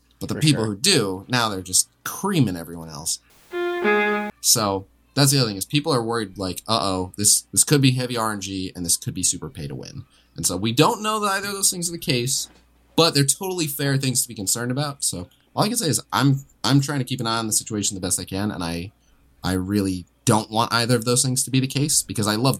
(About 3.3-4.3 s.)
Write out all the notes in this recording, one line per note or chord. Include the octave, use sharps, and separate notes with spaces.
F4
G#3 G#4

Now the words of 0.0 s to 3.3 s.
But the For people sure. who do now, they're just creaming everyone else.